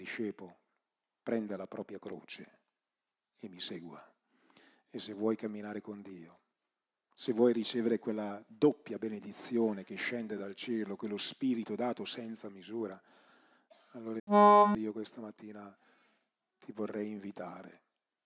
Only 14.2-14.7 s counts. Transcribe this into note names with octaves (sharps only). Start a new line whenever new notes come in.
G#3